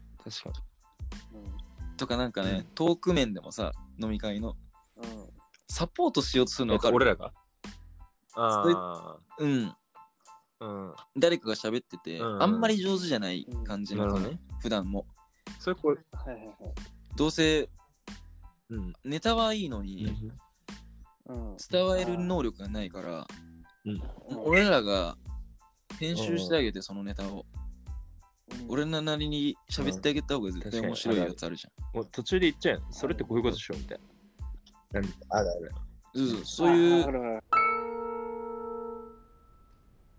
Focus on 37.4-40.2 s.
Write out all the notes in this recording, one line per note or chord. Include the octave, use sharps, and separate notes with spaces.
A#3 A4 A#4 E6 C#7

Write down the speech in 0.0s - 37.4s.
確かとかなんかね、うんトーク面でもさ、飲み会の、うん。サポートしようとするに。の分かる？俺らが？あうん。あ、うん。誰かが喋ってて、うんあんまり上手じゃない感じの、なるほどね。普段も。それこれ、はいはいはい。どうせうん。ネタはいいのに、うん。伝える能力がないから、うん俺らが編集してあげて、そのネタを。うん俺らなりに喋ってあげた方が絶対面白いやつあるじゃん。もう途中で言っちゃうよ。それってこういうことでしょみたいな。あるある。そうそうそういう